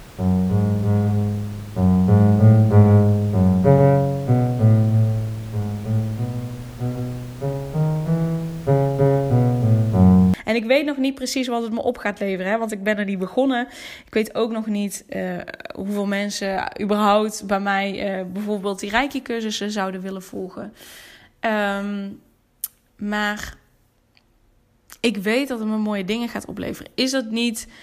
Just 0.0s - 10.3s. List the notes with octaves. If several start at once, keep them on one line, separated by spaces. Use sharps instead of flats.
F#2
G#2
G#2
F#2
G#2
A2
G#2
F#2
C#3
B2
A2
A2
G#2
A2
B2
B2
C#3
D#3
E3
C#3
C#3
B2
A2
F#2